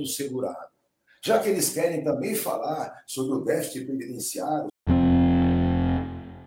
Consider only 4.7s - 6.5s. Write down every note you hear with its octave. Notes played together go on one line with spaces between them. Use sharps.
F1 F2 C3 C4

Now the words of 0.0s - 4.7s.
do segurado. Já que eles querem também falar sobre o déficit previdenciário,